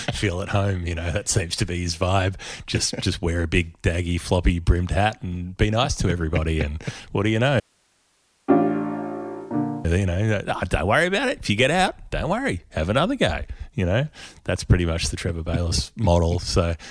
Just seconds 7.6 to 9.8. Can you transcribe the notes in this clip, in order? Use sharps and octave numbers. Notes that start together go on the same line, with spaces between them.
A1 D4 F4 G4
A#2 D3